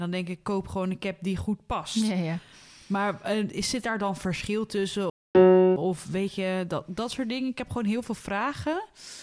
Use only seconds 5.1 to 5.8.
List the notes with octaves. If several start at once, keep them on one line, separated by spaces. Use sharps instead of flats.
F#3